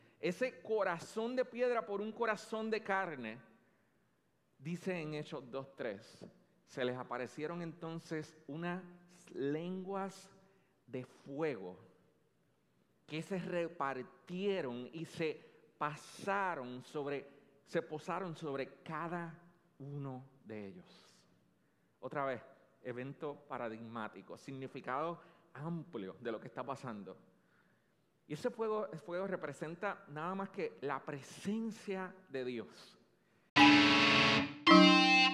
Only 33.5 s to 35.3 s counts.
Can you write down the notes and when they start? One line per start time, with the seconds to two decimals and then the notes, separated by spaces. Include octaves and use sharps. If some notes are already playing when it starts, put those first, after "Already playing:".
33.57 C#3 A3 D4 G#5 B5
34.67 F#3 D4 E4 G5 C6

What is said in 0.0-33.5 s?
ese corazón de piedra por un corazón de carne, dice en Hechos 2.3, se les aparecieron entonces una lenguas de fuego que se repartieron y se pasaron sobre, se posaron sobre cada uno de ellos. Otra vez, evento paradigmático, significado amplio de lo que está pasando. Y ese fuego, ese fuego representa nada más que la presencia de Dios.